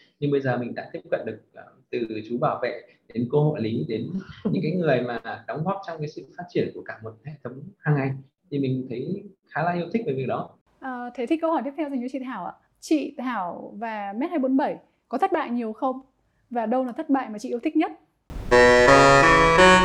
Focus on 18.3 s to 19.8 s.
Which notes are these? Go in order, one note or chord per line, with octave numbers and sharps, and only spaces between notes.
B2
C#3
E3
F#3